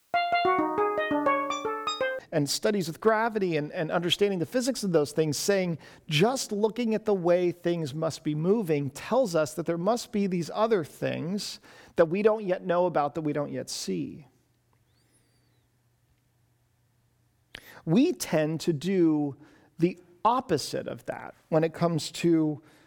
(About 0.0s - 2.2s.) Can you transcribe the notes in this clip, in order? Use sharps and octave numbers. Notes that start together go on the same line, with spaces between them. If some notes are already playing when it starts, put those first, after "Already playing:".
F5
F5
F#4
D#4
G#4
D#5
D4
C#5
D6
A4
D#6
C5